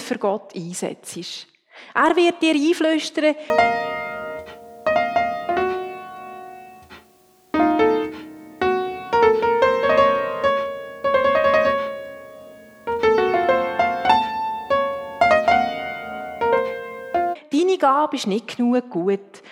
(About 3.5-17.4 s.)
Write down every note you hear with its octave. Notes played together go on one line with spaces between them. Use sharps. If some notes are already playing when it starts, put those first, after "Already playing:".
Already playing: A#4 D#5
F5
D#5
F5
F5
F4
F#4
D#4
F4
A4
F#4
A#4
A4
A#4
C5
C#5
D#5
C#5
C#5
C#5
C5
C#5
D#5
C#5
D#5
C#5
A#4
A4
F#4
F4
C5
F5
F#5
A5
C#5
F5
D#5
F5
F#5
A#4
C5
F4